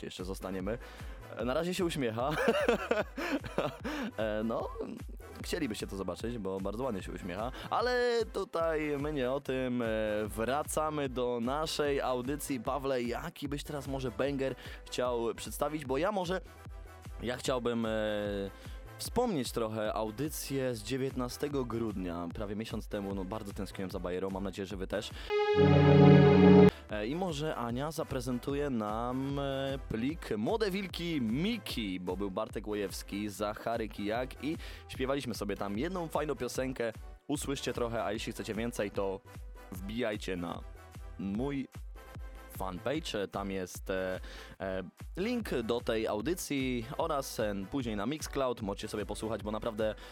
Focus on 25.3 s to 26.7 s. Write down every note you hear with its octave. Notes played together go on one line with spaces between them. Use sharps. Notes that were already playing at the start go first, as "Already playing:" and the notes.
Already playing: G#4
F#2 D3 F#3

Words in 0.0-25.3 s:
jeszcze zostaniemy. E, Na razie się uśmiecha. E, no, chcielibyście to zobaczyć, bo bardzo ładnie się uśmiecha, ale tutaj my nie o tym. E, Wracamy do naszej audycji. Pawle, jaki byś teraz może banger chciał przedstawić? Bo ja może, ja chciałbym... Wspomnieć trochę audycję z 19 grudnia, prawie miesiąc temu, no bardzo tęskniłem za Bajerą, mam nadzieję, że wy też.